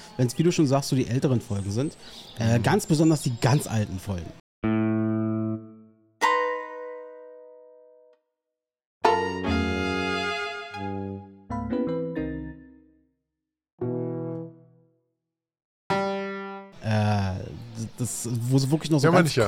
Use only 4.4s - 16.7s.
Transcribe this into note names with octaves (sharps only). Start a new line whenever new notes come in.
A2
D#4 B4 A#5 C6
F#2 F4 A4 A#4 A#5 B5
E2 A3 C#4 G#4 F5
G2 G#5
C#2 G#2 A3 B3 F5 B5
A#3 B3 C#4 E4 G4 B4
E3 C4 B4
C2 D#3 C4 D#4 A#4 A6
B2 E3
G3